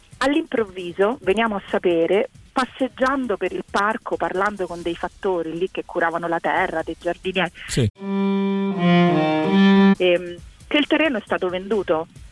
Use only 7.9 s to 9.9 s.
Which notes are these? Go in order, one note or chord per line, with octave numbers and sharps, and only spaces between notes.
G3
F3
D#3
G3